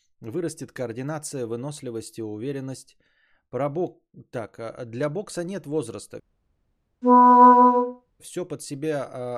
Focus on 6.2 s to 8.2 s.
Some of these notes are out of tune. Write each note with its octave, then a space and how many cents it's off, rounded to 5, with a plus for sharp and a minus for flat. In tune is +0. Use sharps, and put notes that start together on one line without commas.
B3 +0